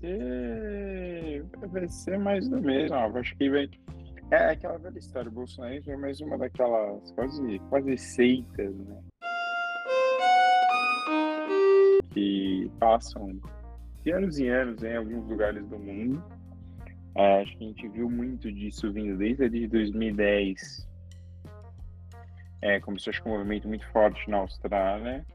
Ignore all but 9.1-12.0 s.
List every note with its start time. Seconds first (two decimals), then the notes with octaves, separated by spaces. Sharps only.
9.23 F5
9.87 C5
10.20 F#5
10.71 D#6
11.09 D#4
11.48 G4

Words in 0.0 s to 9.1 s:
Vai ser mais do mesmo. Ah, acho que vai. É aquela velha história. O Bolsonaro é mais uma daquelas quase, quase seitas, né?